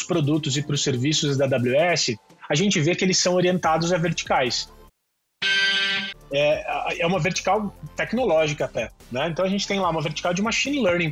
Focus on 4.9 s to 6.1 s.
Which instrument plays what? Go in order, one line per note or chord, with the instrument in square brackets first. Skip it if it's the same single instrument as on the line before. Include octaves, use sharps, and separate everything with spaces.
[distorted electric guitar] G3 [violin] G6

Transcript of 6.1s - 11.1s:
É, é uma vertical tecnológica até. Né? Então a gente tem lá uma vertical de machine learning,